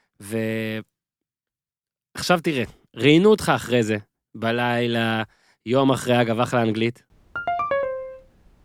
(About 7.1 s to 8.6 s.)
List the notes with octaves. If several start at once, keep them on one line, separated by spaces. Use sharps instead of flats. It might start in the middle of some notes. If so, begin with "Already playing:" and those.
F6
F5
D6
C#5
C5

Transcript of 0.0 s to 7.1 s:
ועכשיו תראה, ראיינו אותך אחרי זה, בלילה, יום אחרי, אגב, אחלה אנגלית.